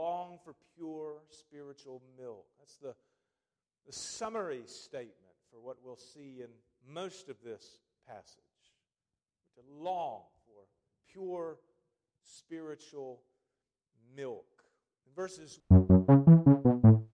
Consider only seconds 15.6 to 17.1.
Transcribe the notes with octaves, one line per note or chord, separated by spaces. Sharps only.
F#2
F#2
C#3
E3
C#3
B2
A2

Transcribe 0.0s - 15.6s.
long for pure spiritual milk. That's the, the summary statement for what we'll see in most of this passage. To long for pure spiritual milk. In verses